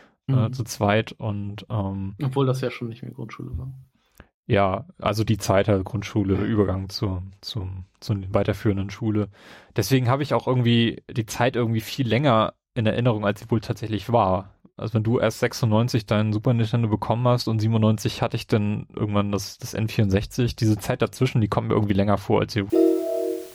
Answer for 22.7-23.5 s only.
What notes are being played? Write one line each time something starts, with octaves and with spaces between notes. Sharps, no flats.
E4 F#4 A#4 D#5 E5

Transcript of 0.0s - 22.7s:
äh, mhm. zu zweit und ähm, obwohl das ja schon nicht mehr Grundschule war. Ja, also die Zeit der Grundschule, Übergang zur, zum, zur weiterführenden Schule. Deswegen habe ich auch irgendwie die Zeit irgendwie viel länger in Erinnerung, als sie wohl tatsächlich war. Also wenn du erst 96 deinen Super Nintendo bekommen hast und 97 hatte ich dann irgendwann das, das N64, diese Zeit dazwischen, die kommt mir irgendwie länger vor, als sie